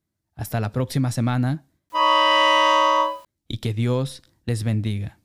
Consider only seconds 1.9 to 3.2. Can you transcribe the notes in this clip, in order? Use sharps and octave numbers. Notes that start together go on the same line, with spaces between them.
D#4 C#5 B5